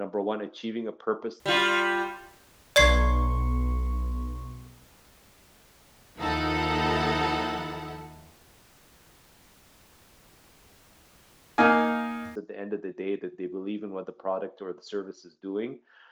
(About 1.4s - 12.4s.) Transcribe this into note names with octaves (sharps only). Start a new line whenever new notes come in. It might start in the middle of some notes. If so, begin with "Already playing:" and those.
G3 F4
B1 D5 C6 C#6 G#6 C7
D#2 F3 D#4 E4 A4 F#5
A#3 D#4 F5 G#5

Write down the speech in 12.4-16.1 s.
at the end of the day, that they believe in what the product or the service is doing.